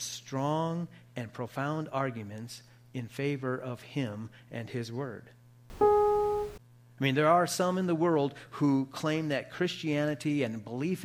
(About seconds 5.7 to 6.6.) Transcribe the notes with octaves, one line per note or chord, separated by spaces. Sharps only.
G#4